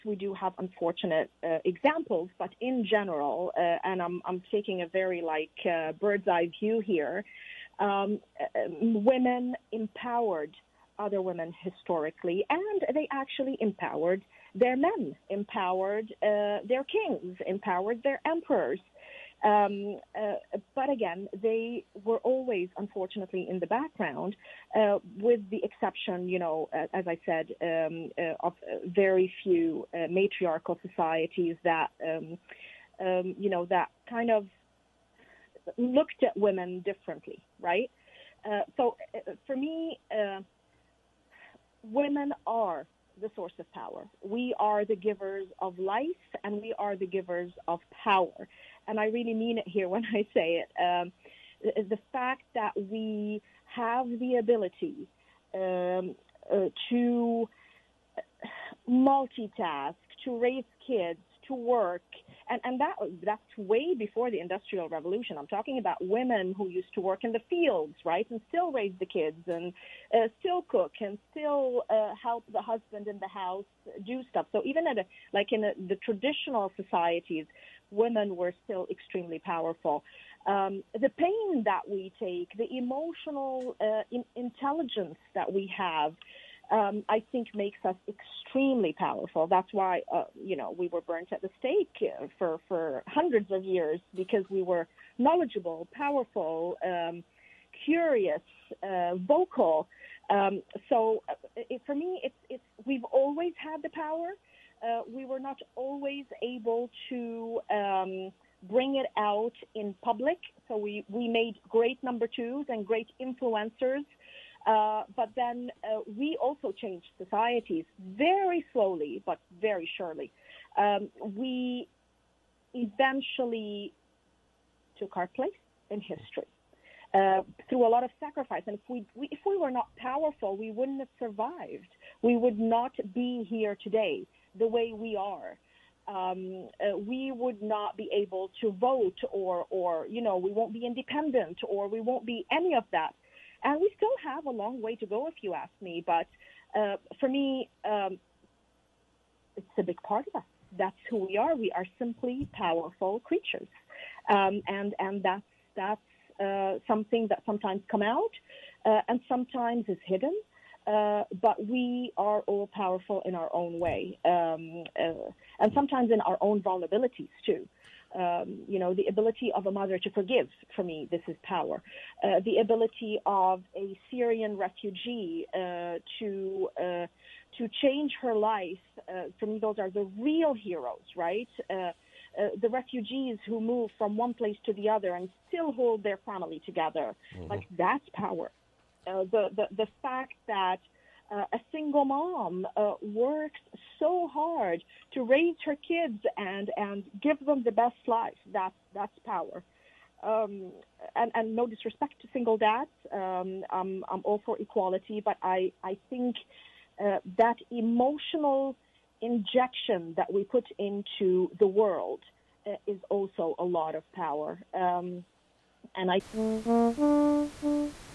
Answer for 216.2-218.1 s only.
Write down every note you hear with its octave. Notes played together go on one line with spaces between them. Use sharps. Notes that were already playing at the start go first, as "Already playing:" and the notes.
A3
A#3
D4
D4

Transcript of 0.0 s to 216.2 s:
we do have unfortunate uh, examples, but in general, uh, and I'm I'm taking a very like uh, bird's eye view here. Um, uh, women empowered other women historically, and they actually empowered their men, empowered uh, their kings, empowered their emperors. Um, uh, but again, they were always, unfortunately, in the background, uh, with the exception, you know, uh, as I said, um, uh, of very few uh, matriarchal societies that, um, um, you know, that kind of looked at women differently, right? So for me, women are the source of power. We are the givers of life and we are the givers of power. And I really mean it here when I say it. Um, the fact that we have the ability um, uh, to multitask, to raise kids, to work, and and that that's way before the industrial revolution. I'm talking about women who used to work in the fields, right, and still raise the kids and uh, still cook and still uh, help the husband in the house do stuff. So even at a, like in a, the traditional societies, women were still extremely powerful. Um, the pain that we take, the emotional uh, in- intelligence that we have, um, I think makes us extremely powerful. That's why, uh, you know, we were burnt at the stake uh, for, for hundreds of years because we were knowledgeable, powerful, um, curious, uh, vocal. Um, so uh, it, for me, it's, it's, we've always had the power. Uh, we were not always able to, um, bring it out in public. So we, we made great number twos and great influencers uh, but then uh, we also changed societies very slowly, but very surely. Um, we eventually took our place in history uh, through a lot of sacrifice. And if we, we, if we were not powerful, we wouldn't have survived. We would not be here today the way we are. Um, uh, we would not be able to vote or, or, you know, we won't be independent or we won't be any of that and we still have a long way to go, if you ask me. But uh, for me, um, it's a big part of us. That's who we are. We are simply powerful creatures, um, and and that's that's uh, something that sometimes come out uh, and sometimes is hidden. Uh, but we are all powerful in our own way, um, uh, and sometimes in our own vulnerabilities too um, you know, the ability of a mother to forgive, for me, this is power. Uh, the ability of a Syrian refugee uh, to uh, to change her life, uh, for me, those are the real heroes, right? Uh, uh, the refugees who move from one place to the other and still hold their family together, mm-hmm. like that's power. the the the fact that uh, a single mom uh, works so hard to raise her kids and and give them the best life. That's that's power. Um, and, and no disrespect to single dads. Um, I'm I'm all for equality, but I I think uh, that emotional injection that we put into the world uh, is also a lot of power. Um, and I